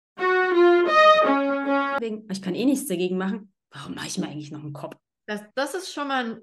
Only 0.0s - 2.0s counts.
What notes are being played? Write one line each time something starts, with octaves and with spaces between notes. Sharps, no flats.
F#4
F4
D#5
C#4
C#4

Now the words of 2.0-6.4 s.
wegen, ich kann eh nichts dagegen machen. Warum mache ich mir eigentlich noch einen Kopf? Das, das ist schon mal